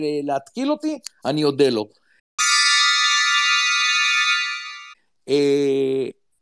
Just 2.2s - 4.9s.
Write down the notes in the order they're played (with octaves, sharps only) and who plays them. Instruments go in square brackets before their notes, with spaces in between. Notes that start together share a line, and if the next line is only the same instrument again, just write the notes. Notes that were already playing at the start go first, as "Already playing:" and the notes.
[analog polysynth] D6 D#6 F6 A6 B6 C#7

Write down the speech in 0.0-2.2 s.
להתקיל אותי, אני אודה לו.